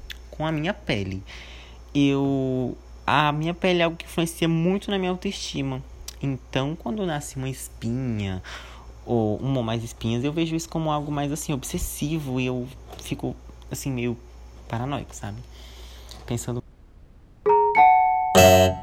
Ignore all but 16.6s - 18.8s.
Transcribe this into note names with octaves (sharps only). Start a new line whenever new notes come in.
G#4 A#5
F#5 A5 C#7
F#2 E5